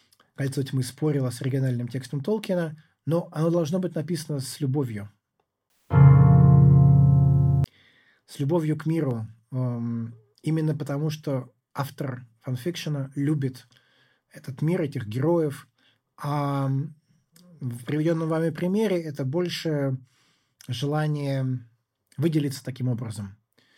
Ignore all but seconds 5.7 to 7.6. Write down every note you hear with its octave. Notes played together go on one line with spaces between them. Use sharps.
F2 A#2 C#3 F3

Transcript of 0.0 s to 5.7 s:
«Кольцо тьмы» спорило с оригинальным текстом Толкина, но оно должно быть написано с любовью.